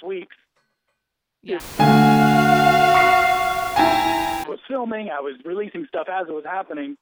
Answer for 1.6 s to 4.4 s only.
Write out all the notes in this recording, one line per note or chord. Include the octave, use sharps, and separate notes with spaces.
D3 A3 F#4 F5 G#5
C#6 C7
E4 G5 G#5 A#5